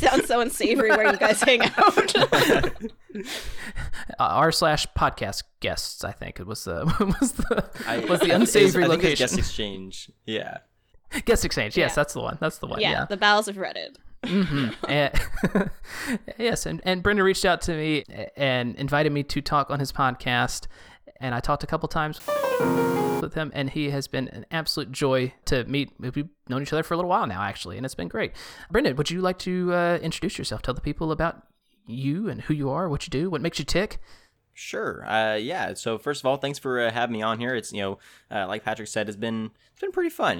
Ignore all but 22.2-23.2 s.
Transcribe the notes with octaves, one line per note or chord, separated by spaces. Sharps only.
D5
C#5
C5
B4
G1 F2 C3 F3 A#4
A#4
G#4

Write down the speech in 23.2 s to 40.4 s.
with him, and he has been an absolute joy to meet. We've known each other for a little while now, actually, and it's been great. Brendan, would you like to uh, introduce yourself? Tell the people about you and who you are, what you do, what makes you tick. Sure. Uh, yeah. So first of all, thanks for uh, having me on here. It's you know, uh, like Patrick said, it's been it's been pretty fun.